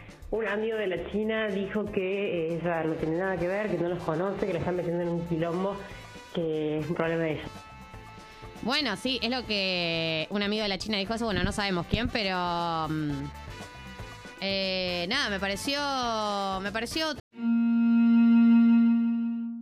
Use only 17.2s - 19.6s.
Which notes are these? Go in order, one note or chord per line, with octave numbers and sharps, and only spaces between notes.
A#3